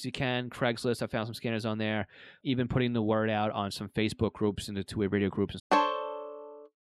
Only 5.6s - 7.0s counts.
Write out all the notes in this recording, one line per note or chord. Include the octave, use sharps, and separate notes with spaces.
D4 A4 C5 C#5